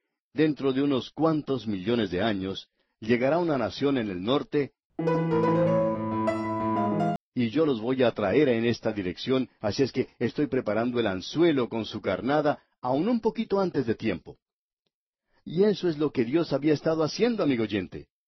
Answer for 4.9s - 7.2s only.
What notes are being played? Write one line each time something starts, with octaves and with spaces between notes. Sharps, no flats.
E3
B4
E3
A2 A#4
B4
E3
C5
A2 C#5
A2
A2
A2
A2 E5
A2
A2
G#3 F5
E3
F5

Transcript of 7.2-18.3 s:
y yo los voy a traer en esta dirección, así es que estoy preparando el anzuelo con su carnada aún un poquito antes de tiempo. Y eso es lo que Dios había estado haciendo, amigo oyente.